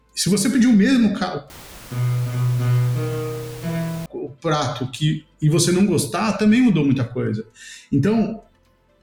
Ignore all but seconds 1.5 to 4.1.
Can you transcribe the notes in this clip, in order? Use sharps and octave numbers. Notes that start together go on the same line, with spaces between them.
B2
B2
B2
D#3
E3